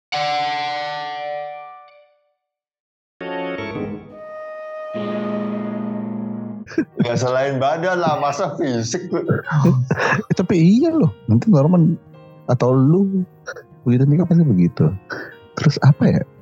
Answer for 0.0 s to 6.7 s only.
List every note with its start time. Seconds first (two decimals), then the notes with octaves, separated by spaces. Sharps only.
0.14 D5 F#5
3.21 F3 C#4 F#4 A4 C#5 D#5
3.58 G#2 E4 A4 A#4 C#6
3.75 G#2 D3 D#3 G#3 B3
4.15 D#5
4.95 A#2 G#3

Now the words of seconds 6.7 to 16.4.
Ya selain badan lah, masa fisik tuh. Eh, tapi iya loh nanti Norman atau lu begitu nikah pasti begitu. Terus apa ya